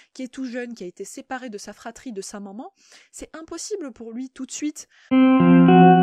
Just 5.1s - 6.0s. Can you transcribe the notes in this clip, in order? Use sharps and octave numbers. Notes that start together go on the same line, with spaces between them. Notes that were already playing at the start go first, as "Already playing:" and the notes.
C4
F3
F#4